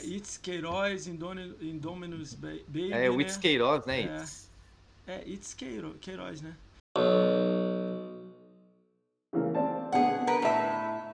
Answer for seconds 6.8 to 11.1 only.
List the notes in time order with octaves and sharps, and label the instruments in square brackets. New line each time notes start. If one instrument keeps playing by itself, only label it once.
[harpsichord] B1
[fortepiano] C#3 E3 A#3
C4 D5 A5
[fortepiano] B2 D3 B3 [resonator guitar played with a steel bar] G#4 F#5
[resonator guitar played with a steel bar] A#4 B4
A2 E5